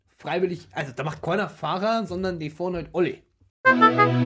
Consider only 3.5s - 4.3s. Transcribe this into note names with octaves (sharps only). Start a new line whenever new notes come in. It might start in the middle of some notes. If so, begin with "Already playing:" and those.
B2 B3 E4 C5
A4
G#4